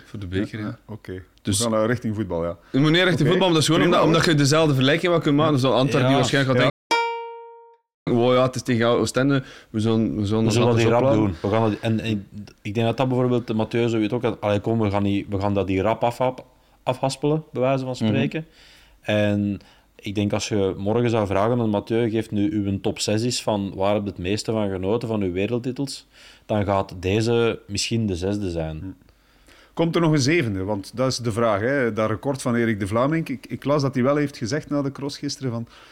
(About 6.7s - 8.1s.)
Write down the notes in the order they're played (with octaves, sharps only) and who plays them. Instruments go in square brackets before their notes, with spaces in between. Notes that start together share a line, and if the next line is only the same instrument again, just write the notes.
[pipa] A#4